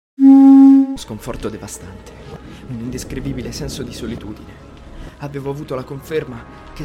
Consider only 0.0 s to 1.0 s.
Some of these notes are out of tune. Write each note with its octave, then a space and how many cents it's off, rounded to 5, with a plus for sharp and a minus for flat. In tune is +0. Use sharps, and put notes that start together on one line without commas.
C#4 -35